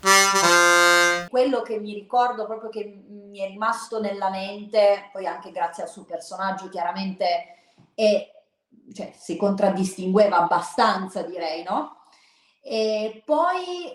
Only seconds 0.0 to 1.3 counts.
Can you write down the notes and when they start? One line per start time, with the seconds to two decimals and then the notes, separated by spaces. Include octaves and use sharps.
0.06 G3
0.34 G3
0.43 F3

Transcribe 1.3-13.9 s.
quello che mi ricordo proprio che mi è rimasto nella mente, poi anche grazie al suo personaggio chiaramente, e cioè, si contraddistingueva abbastanza, direi, no? E poi